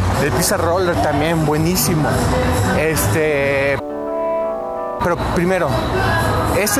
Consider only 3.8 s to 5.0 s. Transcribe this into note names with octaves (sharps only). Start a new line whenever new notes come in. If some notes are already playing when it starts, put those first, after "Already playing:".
Already playing: D3 F#4
A2
A2 E4
E3
G3 C#4
B2
B3 D4